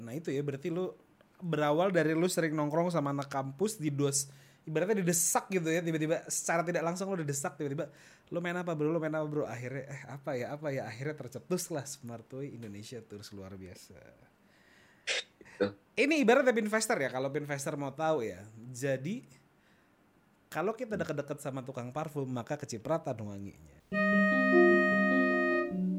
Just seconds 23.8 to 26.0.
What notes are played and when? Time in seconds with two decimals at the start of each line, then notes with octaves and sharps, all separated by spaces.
23.92 G3 D#5
24.13 G3
24.32 C4
24.52 F4
24.71 G3
24.92 G3
25.11 C4
25.30 F4
25.51 D4
25.71 F#3